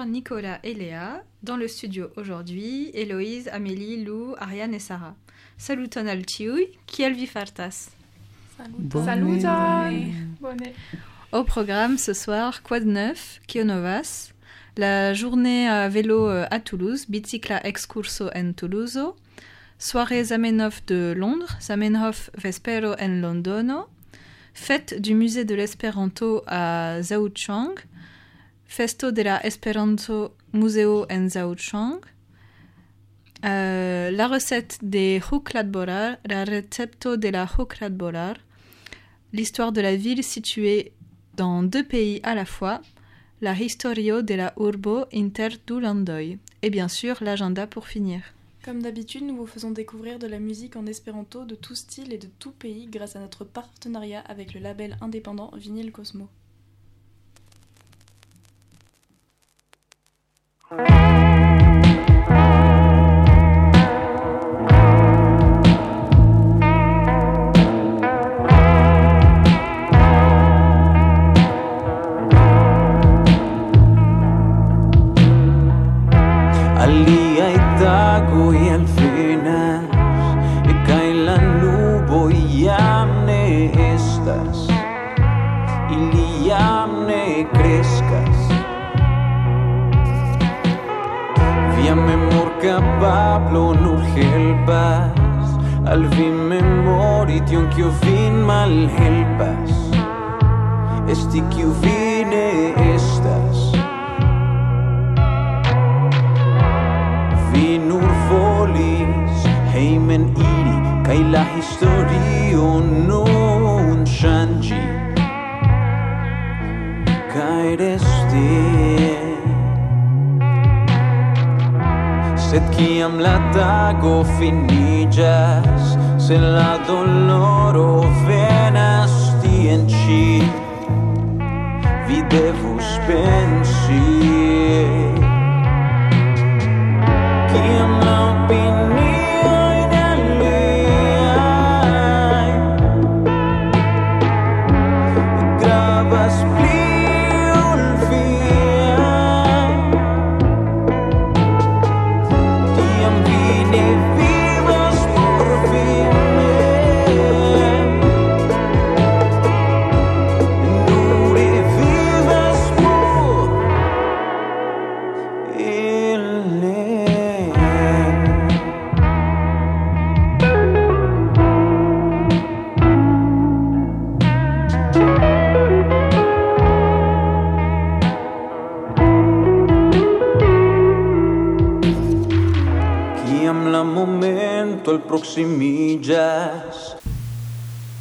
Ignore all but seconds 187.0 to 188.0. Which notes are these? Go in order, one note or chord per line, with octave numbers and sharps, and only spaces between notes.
A#1 A#2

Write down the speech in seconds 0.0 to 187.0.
Nicolas et Léa. Dans le studio aujourd'hui, Héloïse, Amélie, Lou, Ariane et Sarah. Saluton al tiuj, kiel vi fartas Bonne Saluton Bonne. Au programme ce soir, Quad 9, Kionovas, la journée à vélo euh, à Toulouse, Bicicla Excurso en Toulouse, soirée Zamenhof de Londres, Zamenhof Vespero en Londono, fête du musée de l'Esperanto à Zhaochang, Festo de la Esperanto Museo en Zhaochang, euh, la recette des Hukladborar, la recepto de la Hukladborar, l'histoire de la ville située dans deux pays à la fois, la Historio de la Urbo inter du landoi, et bien sûr l'agenda pour finir. Comme d'habitude, nous vous faisons découvrir de la musique en espéranto de tout style et de tout pays grâce à notre partenariat avec le label indépendant Vinyl Cosmo. cago y al final cae la nube y amne estas y liamne crezcas Viame morca Pablo no helpas al fin me mori tion que fin mal helpas esti que vine estas. heimen iri kaj la historio nun ŝanĝi kaj resti. Sed kiam la tago finiĝas se la doloro venas tien ĉi vi devus pensi. Kiam la opinio proximiĝas